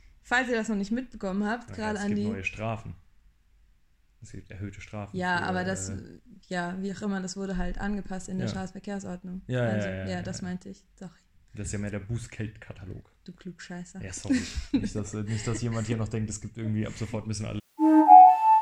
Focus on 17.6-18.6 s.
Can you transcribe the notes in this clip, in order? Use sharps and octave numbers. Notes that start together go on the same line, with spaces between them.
D#4 A5
F#5 G#5
A5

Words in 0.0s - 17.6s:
Falls ihr das noch nicht mitbekommen habt, Ja, gerade es an gibt die. neue Strafen. Es gibt erhöhte Strafen. Ja, für, aber das, äh, ja, wie auch immer, das wurde halt angepasst in der Ja. Straßenverkehrsordnung. Ja, also, ja, ja, das meinte ich. Doch, Das ist ja mehr der Bußgeldkatalog. du Klugscheißer. Ja, sorry. nicht, dass, nicht, dass jemand hier noch denkt, es gibt irgendwie ab sofort müssen alle